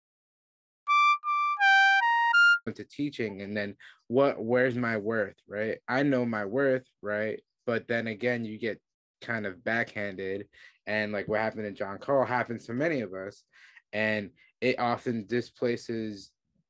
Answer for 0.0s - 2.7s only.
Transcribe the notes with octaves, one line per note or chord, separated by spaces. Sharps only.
D6
D6
G5
A#5
F6